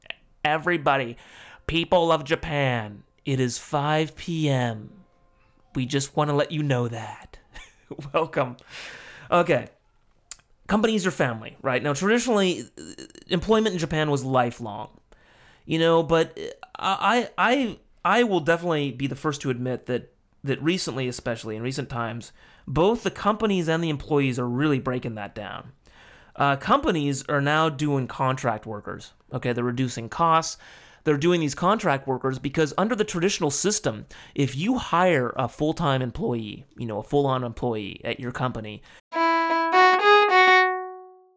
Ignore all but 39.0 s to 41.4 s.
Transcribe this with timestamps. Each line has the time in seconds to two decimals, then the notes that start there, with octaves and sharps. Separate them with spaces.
39.14 E4
39.73 F#4
40.02 G#4
40.31 F#4